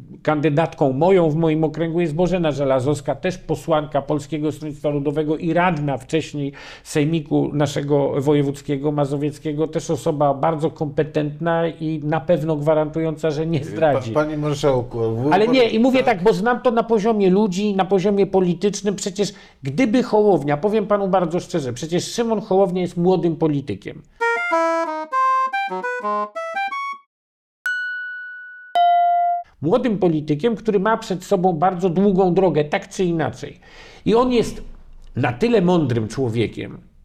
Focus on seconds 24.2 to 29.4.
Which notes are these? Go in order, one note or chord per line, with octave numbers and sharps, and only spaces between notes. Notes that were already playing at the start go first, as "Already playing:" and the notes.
A#4
F5
E4
D#4
C5
G5
F#3
B4
G#3
E5
G5
C#6
F#6
F5